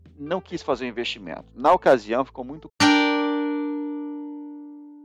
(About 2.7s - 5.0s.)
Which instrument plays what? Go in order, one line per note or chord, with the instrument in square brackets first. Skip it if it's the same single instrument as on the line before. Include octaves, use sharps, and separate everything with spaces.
[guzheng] D4 A#4 G5